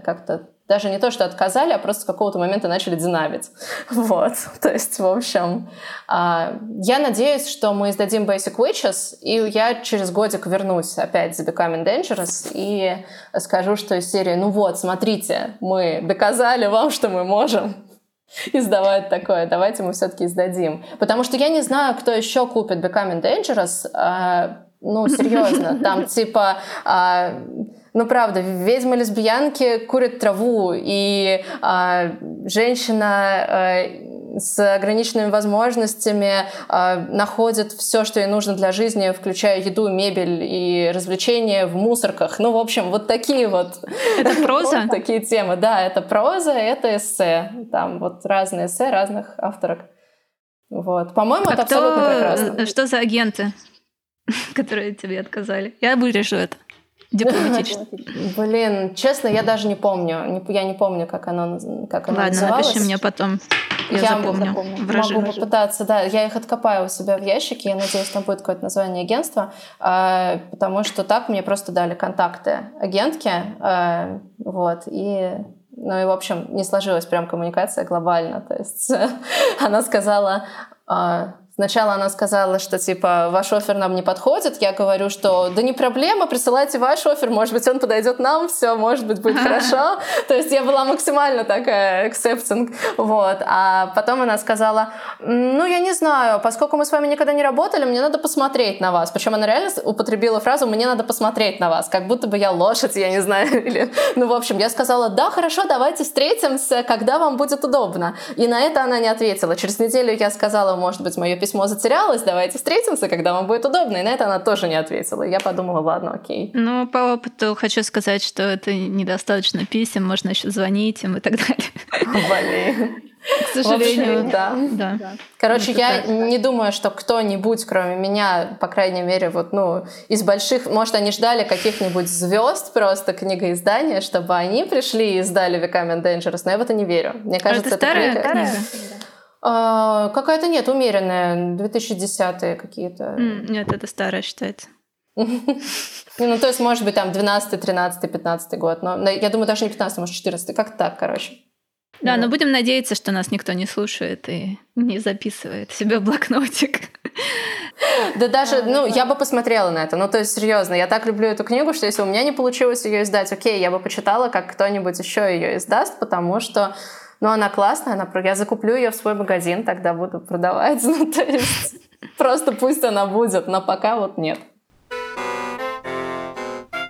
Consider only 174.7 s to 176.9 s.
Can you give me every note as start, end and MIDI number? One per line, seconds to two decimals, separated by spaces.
174.91 175.11 59
174.91 175.11 69
174.91 175.11 71
175.16 175.53 47
175.16 175.53 54
175.16 175.53 55
175.16 175.53 59
175.16 175.53 60
175.59 175.75 57
175.59 175.75 60
175.85 176.29 41
175.85 176.29 48
176.35 176.59 47
176.35 176.59 56
176.35 176.59 60
176.73 176.82 48
176.73 176.82 52
176.73 176.82 77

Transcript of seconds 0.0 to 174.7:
как-то даже не то, что отказали, а просто с какого-то момента начали динамить. Вот. То есть, в общем, а, я надеюсь, что мы издадим Basic Witches, и я через годик вернусь опять за Becoming Dangerous и скажу, что из серии, ну вот, смотрите, мы доказали вам, что мы можем издавать такое, давайте мы все-таки издадим. Потому что я не знаю, кто еще купит Becoming Dangerous, а, ну, серьезно, там типа а, ну, правда, ведьмы-лесбиянки курят траву, и а, женщина а, с ограниченными возможностями а, находит все, что ей нужно для жизни, включая еду, мебель и развлечения в мусорках. Ну, в общем, вот такие вот... Это проза? вот такие темы. Да, это проза, это эссе. Там вот разные эссе разных авторок. Вот. По-моему, а это кто... абсолютно прекрасно. Что за агенты, которые тебе отказали? Я вырежу это дипломатично. Блин, честно, я даже не помню. Я не помню, как оно, как оно Ладно, называлось. напиши мне потом. Я, я запомню. запомню. Могу попытаться, да. Я их откопаю у себя в ящике. Я надеюсь, там будет какое-то название агентства. А, потому что так мне просто дали контакты агентки. А, вот. И ну и, в общем, не сложилась прям коммуникация глобально. То есть она сказала, а, Сначала она сказала, что типа ваш офер нам не подходит. Я говорю, что да не проблема, присылайте ваш офер, может быть, он подойдет нам, все, может быть, будет хорошо. То есть я была максимально такая accepting. Вот. А потом она сказала, ну, я не знаю, поскольку мы с вами никогда не работали, мне надо посмотреть на вас. Причем она реально употребила фразу «мне надо посмотреть на вас», как будто бы я лошадь, я не знаю. Или... Ну, в общем, я сказала, да, хорошо, давайте встретимся, когда вам будет удобно. И на это она не ответила. Через неделю я сказала, может быть, мое письмо затерялось, давайте встретимся, когда вам будет удобно. И на это она тоже не ответила. я подумала, ладно, окей. Ну, по опыту хочу сказать, что это недостаточно писем, можно еще звонить им и так далее. Блин. К сожалению, общем, да. да. Короче, это я так. не думаю, что кто-нибудь, кроме меня, по крайней мере, вот, ну, из больших, может, они ждали каких-нибудь звезд просто книгоиздания, чтобы они пришли и издали Becoming Dangerous, но я в это не верю. Мне кажется, это, это старая книга. книга. А, какая-то нет, умеренная, 2010-е какие-то. Нет, это старая считается. Ну, то есть, может быть, там 12 13 15 год. Но я думаю, даже не 15 может, 14 Как так, короче. Да, но будем надеяться, что нас никто не слушает и не записывает себе блокнотик. Да даже, ну, я бы посмотрела на это. Ну, то есть, серьезно, я так люблю эту книгу, что если у меня не получилось ее издать, окей, я бы почитала, как кто-нибудь еще ее издаст, потому что ну, она классная, она, я закуплю ее в свой магазин, тогда буду продавать. Ну, то есть просто пусть она будет, но пока вот нет.